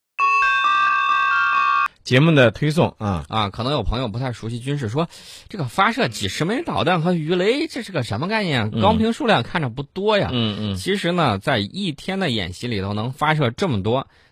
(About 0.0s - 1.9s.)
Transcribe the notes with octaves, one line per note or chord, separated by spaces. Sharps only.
C#6 E7
G6
D6
G6
D6
F6
C#6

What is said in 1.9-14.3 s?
节目的推送啊。啊，可能有朋友不太熟悉军事，说这个发射几十枚导弹和鱼雷，这是个什么概念高频数量看着不多呀。嗯嗯其实呢，在一天的演习里头能发射这么多，